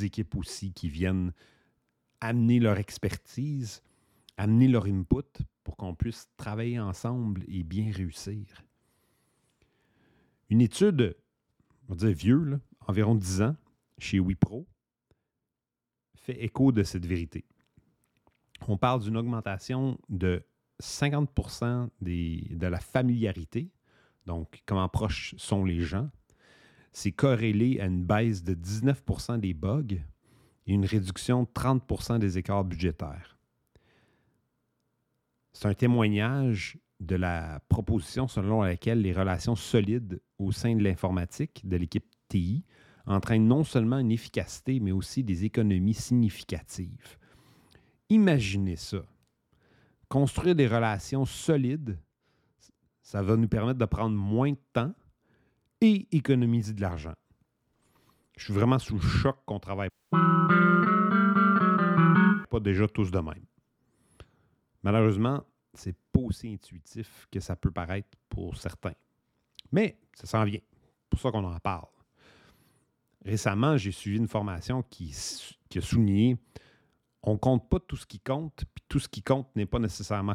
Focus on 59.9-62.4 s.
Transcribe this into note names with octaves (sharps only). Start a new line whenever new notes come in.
E3 F#3
F3 G3
A3
F#3 G#3
G3 A3
G3 A3
A3
F#3 G#3
F3 G3
E3 F#3
F#3 G#3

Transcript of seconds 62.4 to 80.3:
pas déjà tous de même. Malheureusement, c'est pas aussi intuitif que ça peut paraître pour certains. Mais ça s'en vient. C'est pour ça qu'on en parle. Récemment, j'ai suivi une formation qui, a souligné on ne compte pas tout ce qui compte, puis tout ce qui compte n'est pas nécessairement